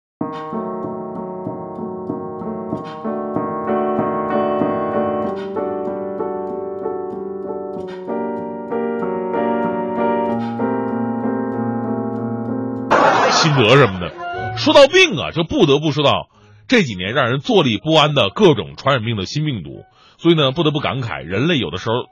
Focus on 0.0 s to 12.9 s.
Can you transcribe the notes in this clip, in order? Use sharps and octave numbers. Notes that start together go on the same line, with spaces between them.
D#3
F#3 A3
D#3
F#3 A3
D#3
F#3 A3
D#3
F#3 A3
D#3
A3 D4 F#4
D#3
A3 D4 F#4
D#3
A3 D4 F#4
D#3
A3 D4 F#4
G3
D4 F#4 A4
G3
D4 F#4 A4
G3
D4 F#4 A4
G3
D4 F#4 A4
F#3
A#3 D4 G4 A#4
F#3
A#3 D4 G4 A#4
F#3
A#3 D4 G4 A#4
F#3
A#3 D4 G4 A#4
A#2
A3 C4 G4 A#4
A#2
A3 C4 G4 A#4
A#2
A3 C4 G4 A#4
A#2
A3 C4 G4 A#4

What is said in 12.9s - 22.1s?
心得什么的。说到病啊，就不得不说到这几年让人坐立不安的各种传染病的新病毒，所以呢，不得不感慨，人类有的时候